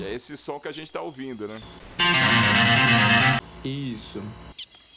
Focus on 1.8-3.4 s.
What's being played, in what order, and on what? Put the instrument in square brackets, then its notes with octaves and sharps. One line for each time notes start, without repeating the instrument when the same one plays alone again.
[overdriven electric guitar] F3
C3
G#2
A#2
G#2
A#2
A#2
C3
A#2
G#2
A#2
C3